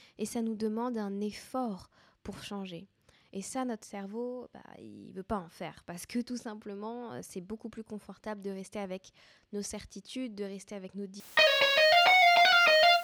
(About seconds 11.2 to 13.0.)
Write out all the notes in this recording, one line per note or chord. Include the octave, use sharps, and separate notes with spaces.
D#5
C#5
C#5
D#5
F5
F#5
F5
F5
F#5
F5
D#5
F5